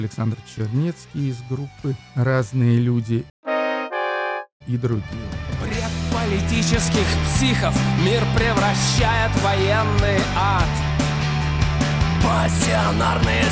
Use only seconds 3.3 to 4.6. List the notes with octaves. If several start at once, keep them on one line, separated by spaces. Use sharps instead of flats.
C4 D#4 A#4 C#5 D#5
F#4 G#4 C5 D5 G5 G#5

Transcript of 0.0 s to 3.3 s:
Александр Чернецкий из группы «Разные люди»